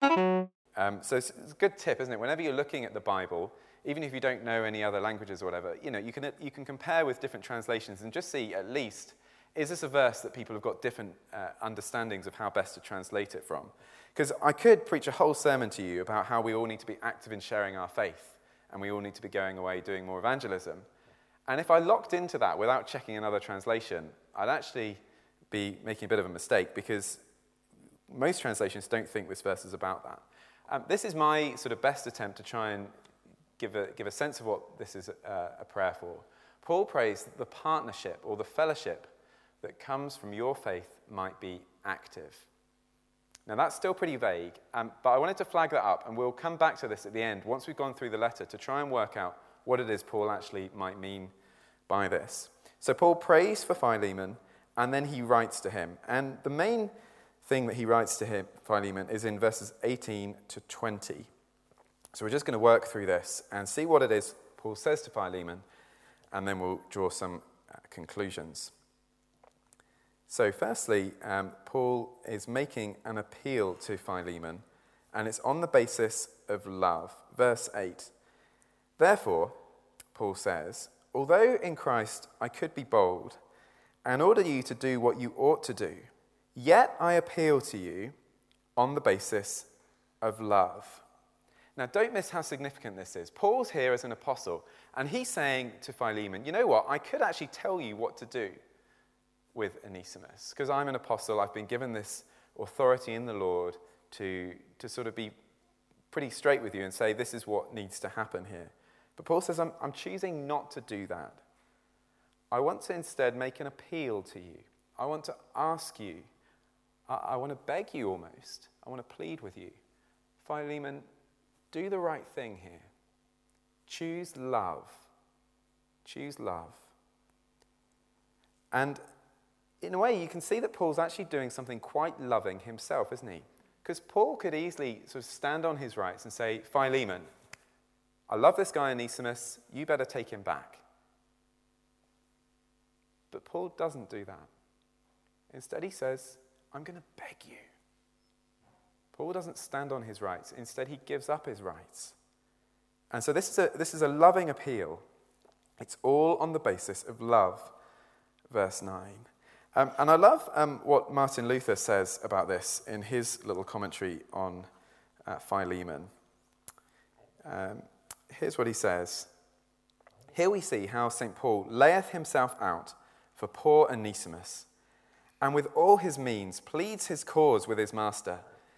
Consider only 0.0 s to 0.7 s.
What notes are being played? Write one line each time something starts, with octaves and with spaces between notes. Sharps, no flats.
C#4
E4
F#3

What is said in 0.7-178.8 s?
Um, so it's, it's, a good tip, isn't it? Whenever you're looking at the Bible, even if you don't know any other languages or whatever, you know, you can, you can compare with different translations and just see at least is this a verse that people have got different uh, understandings of how best to translate it from? Because I could preach a whole sermon to you about how we all need to be active in sharing our faith and we all need to be going away doing more evangelism. And if I locked into that without checking another translation, I'd actually be making a bit of a mistake because most translations don't think this verse is about that. Um, this is my sort of best attempt to try and give a, give a sense of what this is a, a prayer for. Paul prays that the partnership or the fellowship that comes from your faith might be active. Now, that's still pretty vague, um, but I wanted to flag that up, and we'll come back to this at the end once we've gone through the letter to try and work out what it is Paul actually might mean by this. So, Paul prays for Philemon, and then he writes to him. And the main thing that he writes to him, Philemon is in verses 18 to 20. So, we're just going to work through this and see what it is Paul says to Philemon, and then we'll draw some uh, conclusions. So, firstly, um, Paul is making an appeal to Philemon, and it's on the basis of love. Verse 8 Therefore, Paul says, although in Christ I could be bold and order you to do what you ought to do, yet I appeal to you on the basis of love. Now, don't miss how significant this is. Paul's here as an apostle, and he's saying to Philemon, You know what? I could actually tell you what to do with Onesimus. Because I'm an apostle, I've been given this authority in the Lord to, to sort of be pretty straight with you and say, this is what needs to happen here. But Paul says, I'm, I'm choosing not to do that. I want to instead make an appeal to you. I want to ask you. I, I want to beg you almost. I want to plead with you. Philemon, do the right thing here. Choose love. Choose love. And in a way, you can see that Paul's actually doing something quite loving himself, isn't he? Because Paul could easily sort of stand on his rights and say, Philemon, I love this guy Onesimus, you better take him back. But Paul doesn't do that. Instead, he says, I'm going to beg you. Paul doesn't stand on his rights. Instead, he gives up his rights. And so this is a, this is a loving appeal. It's all on the basis of love. Verse 9. Um, and I love um, what Martin Luther says about this in his little commentary on uh, Philemon. Um, here's what he says Here we see how St. Paul layeth himself out for poor Onesimus, and with all his means pleads his cause with his master,